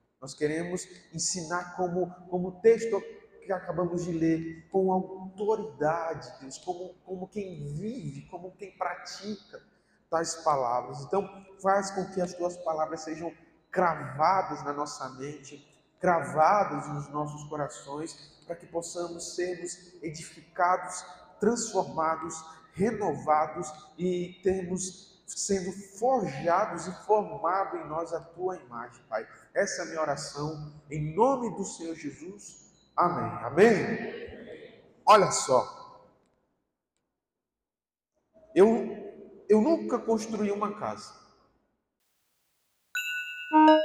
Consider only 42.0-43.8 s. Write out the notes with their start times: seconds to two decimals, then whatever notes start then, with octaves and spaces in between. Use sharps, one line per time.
42.95 F#6 E7 F7
43.54 D#4
43.68 D#5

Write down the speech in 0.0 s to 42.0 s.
Nós queremos ensinar como, como texto que acabamos de ler, com autoridade, Deus, como, como quem vive, como quem pratica tais palavras. Então, faz com que as tuas palavras sejam cravadas na nossa mente, cravadas nos nossos corações, para que possamos sermos edificados, transformados, renovados e termos sendo forjados e formado em nós a tua imagem, Pai. Essa é a minha oração em nome do Senhor Jesus. Amém. Amém? Olha só. Eu, eu nunca construí uma casa.